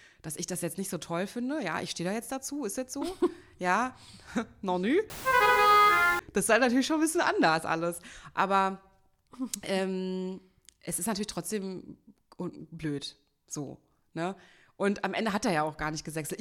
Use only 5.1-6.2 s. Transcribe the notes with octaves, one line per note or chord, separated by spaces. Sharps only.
C5
B4
G#4
B4
G#4
F4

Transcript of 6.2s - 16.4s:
Das ist halt natürlich schon ein bisschen anders alles. Aber ähm, es ist natürlich trotzdem blöd. So, ne? Und am Ende hat er ja auch gar nicht gesechselt.